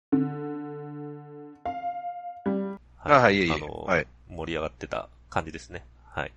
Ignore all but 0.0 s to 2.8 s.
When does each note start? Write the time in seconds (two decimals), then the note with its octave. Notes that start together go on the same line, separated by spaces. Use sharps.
0.12 D3
1.66 F5
2.46 G3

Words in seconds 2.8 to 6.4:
あはいいえいえあの、はい盛り上がってた感じですね。はい。